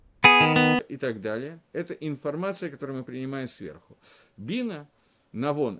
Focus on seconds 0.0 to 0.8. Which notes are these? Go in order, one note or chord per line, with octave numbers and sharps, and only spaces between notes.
B3 G#4
D#3
B3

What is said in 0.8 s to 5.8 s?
и так далее. Это информация, которую мы принимаем сверху. Бина– Навон–